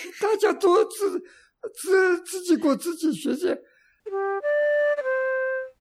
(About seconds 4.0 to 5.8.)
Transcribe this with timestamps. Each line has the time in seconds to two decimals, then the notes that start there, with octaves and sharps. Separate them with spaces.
4.06 A4
4.11 G4
4.42 D5
4.97 D5
5.03 C5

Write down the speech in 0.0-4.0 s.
大家都自自自己过自己学习，